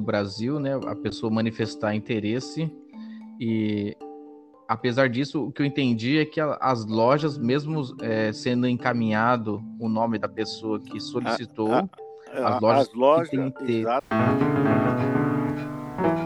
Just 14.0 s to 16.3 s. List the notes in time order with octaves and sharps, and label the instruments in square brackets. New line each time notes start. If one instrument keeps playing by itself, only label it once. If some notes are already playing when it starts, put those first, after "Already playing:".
[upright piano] A2
B2
C#3
D3
C#3
A2
B2
B2
C#3
D3
F#3
E3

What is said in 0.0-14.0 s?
Brasil, né, a pessoa manifestar interesse e apesar disso, o que eu entendi é que as lojas, mesmo é, sendo encaminhado o nome da pessoa que solicitou, a, a, as lojas, as lojas ter,